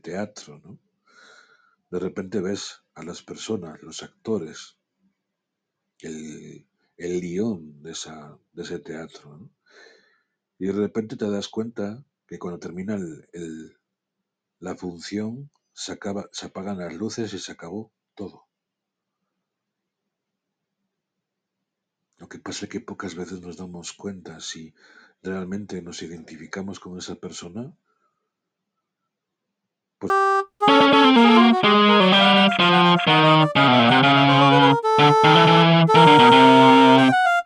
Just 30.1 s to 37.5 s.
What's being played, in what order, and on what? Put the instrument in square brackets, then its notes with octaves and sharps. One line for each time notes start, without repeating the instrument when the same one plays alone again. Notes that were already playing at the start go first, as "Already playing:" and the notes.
Already playing: [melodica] G4
G#4
[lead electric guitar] C#4 [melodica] A4
[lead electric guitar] C#4
[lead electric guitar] C#4 [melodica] A4
[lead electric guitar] C4
[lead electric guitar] A#3 [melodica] A#4
[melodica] G#4
A4
F4
F#4
F#4
[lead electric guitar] G#3 [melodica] G4
[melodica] A#4
[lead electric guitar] F#3 [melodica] D5
[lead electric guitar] G3 [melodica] G5
[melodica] F5
F#5
F#5
F5
[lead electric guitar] F3 [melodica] F5
[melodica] F#5
G5
F5
[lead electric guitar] D#3 [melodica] F#5
[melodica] D#5
D5
[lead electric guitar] C#3 [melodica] D#5
[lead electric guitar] B2 [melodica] E5
[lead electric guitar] A#2
[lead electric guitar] C3 [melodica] F#5
[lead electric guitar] C#3 [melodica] F5
[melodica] E5
C5
C#5
B4
B4
A#4
A4
[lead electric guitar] D3
D#3
E3
E3
[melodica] A4
[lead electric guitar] E3 [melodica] A#4
[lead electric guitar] D3
B2
C3
[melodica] G5
F#5
F5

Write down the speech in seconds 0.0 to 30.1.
teatro, ¿no? De repente ves a las personas, los actores, el, el guion de, esa, de ese teatro. Y de repente te das cuenta que cuando termina el- el- la función se, acaba, se apagan las luces y se acabó todo. Lo que pasa es que pocas veces nos damos cuenta si realmente nos identificamos con esa persona por